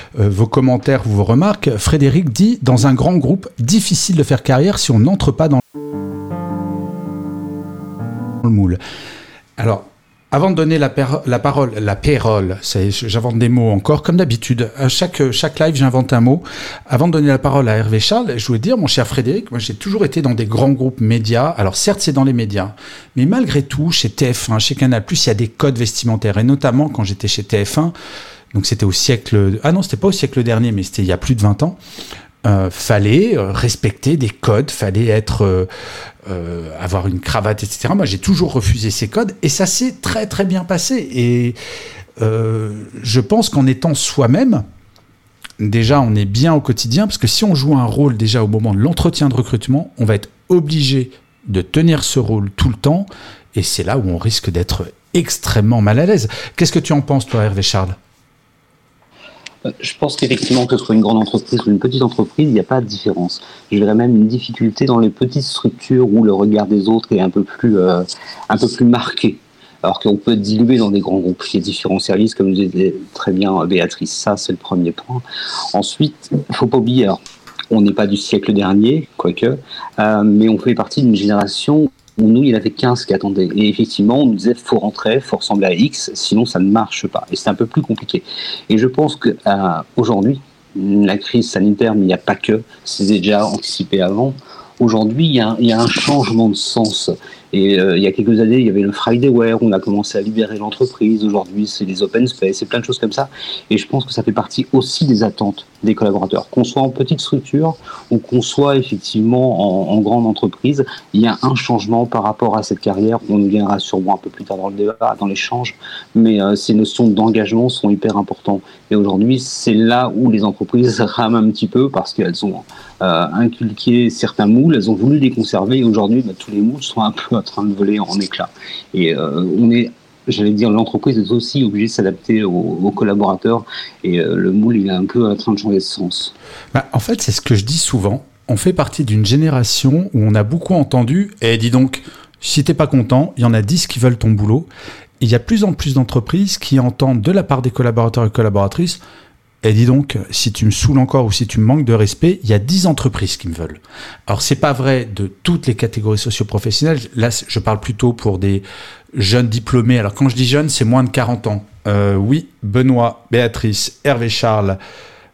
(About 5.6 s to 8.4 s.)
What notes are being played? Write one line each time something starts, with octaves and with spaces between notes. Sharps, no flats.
D3
G2
G2
F3
G2
D3
G2
G2
G2
D3
D3
G2
A#2
B3